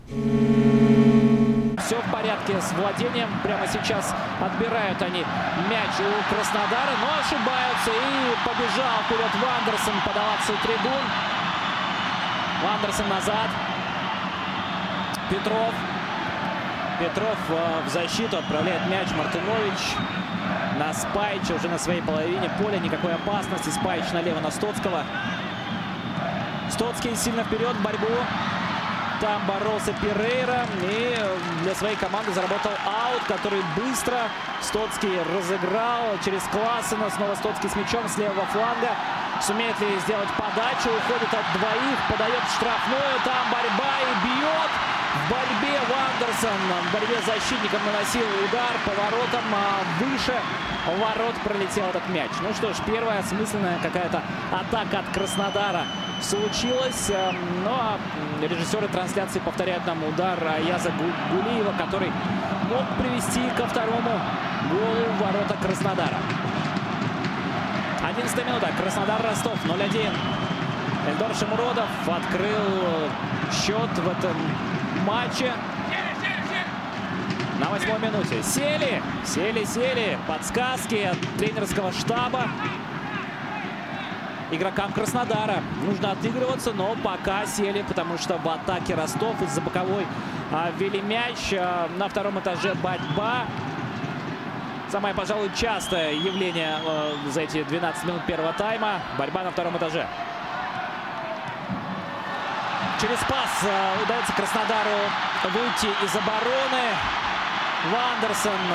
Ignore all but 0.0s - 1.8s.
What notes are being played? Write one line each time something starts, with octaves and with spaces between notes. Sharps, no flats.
C#3 A3 A#3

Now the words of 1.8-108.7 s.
все в порядке с владением. Прямо сейчас отбирают они мяч у Краснодара, но ошибаются. И побежал вперед Вандерсон подаваться у трибун. Вандерсон назад. Петров. Петров э, в защиту отправляет мяч Мартынович на Спайча уже на своей половине поля. Никакой опасности. Спайч налево на Стоцкого. Стоцкий сильно вперед в борьбу. Там боролся Перейра и для своей команды заработал аут, который быстро Стоцкий разыграл через Классена. Снова Стоцкий с мячом с левого фланга. Сумеет ли сделать подачу? Уходит от двоих, подает штрафную. Там борьба и бьет. В борьбе Вандерсон. В борьбе с защитником наносил удар поворотом а выше ворот пролетел этот мяч. Ну что ж, первая осмысленная какая-то атака от Краснодара случилось. Эм, ну а режиссеры трансляции повторяют нам удар Аяза Гулиева, который мог привести ко второму голу ворота Краснодара. 11 минута. Краснодар-Ростов 0-1. Эльдор Шамуродов открыл счет в этом матче. На восьмой минуте. Сели, сели, сели. Подсказки от тренерского штаба игрокам Краснодара. Нужно отыгрываться, но пока сели, потому что в атаке Ростов из-за боковой а, ввели мяч. А, на втором этаже борьба. Самое, пожалуй, частое явление а, за эти 12 минут первого тайма. Борьба на втором этаже. Через пас а, удается Краснодару выйти из обороны. Вандерсон